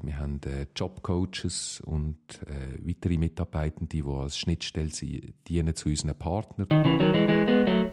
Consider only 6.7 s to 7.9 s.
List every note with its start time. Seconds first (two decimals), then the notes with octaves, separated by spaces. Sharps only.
6.71 D#3
6.85 C#3 E3
7.00 D#3 F#3
7.14 E3 G#3
7.28 E3 G#3
7.48 G#3 B3
7.67 F#3 A3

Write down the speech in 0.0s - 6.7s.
Wir haben äh, Jobcoaches und äh, weitere Mitarbeitende, die als Schnittstelle dienen zu unseren Partnern.